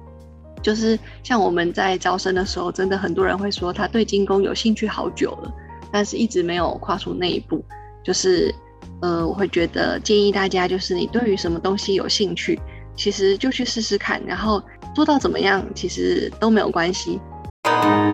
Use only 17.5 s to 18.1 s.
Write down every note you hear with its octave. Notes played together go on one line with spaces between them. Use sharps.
A#2 G#3 B3 D#4
G#2